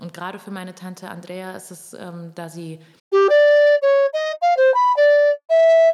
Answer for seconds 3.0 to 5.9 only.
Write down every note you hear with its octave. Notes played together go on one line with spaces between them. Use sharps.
G4
D5
C#5
D#5
F5
C5
B5
D5
E5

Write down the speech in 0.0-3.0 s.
Und gerade für meine Tante Andrea ist es, ähm, da sie